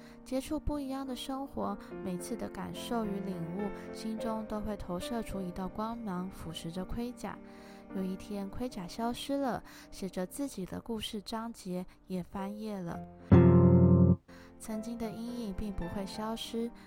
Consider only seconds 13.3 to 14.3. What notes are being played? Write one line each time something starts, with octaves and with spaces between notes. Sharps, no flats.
F#2 C3 F3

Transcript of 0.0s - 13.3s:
接触不一样的生活，每次的感受与领悟，心中都会投射出一道光芒，腐蚀着盔甲。有一天，盔甲消失了，写着自己的故事章节也翻页了。